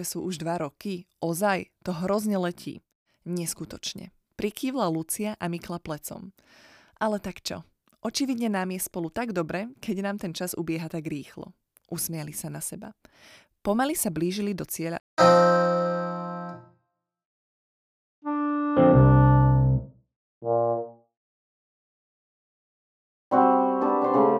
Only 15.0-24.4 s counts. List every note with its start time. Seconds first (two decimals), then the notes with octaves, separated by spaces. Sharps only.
15.18 F3 C4 D#4
18.25 D4
18.77 D3 F3 C4
18.94 C2
20.44 A#2
23.31 G3 C4 F#4
23.81 G3 D4 B4 A5
24.02 D4 C5
24.14 C#3 A3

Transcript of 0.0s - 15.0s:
sú už dva roky. Ozaj, to hrozne letí. Neskutočne. Prikývla Lucia a mykla plecom. Ale tak čo? Očividne nám je spolu tak dobre, keď nám ten čas ubieha tak rýchlo. Usmiali sa na seba. Pomaly sa blížili do cieľa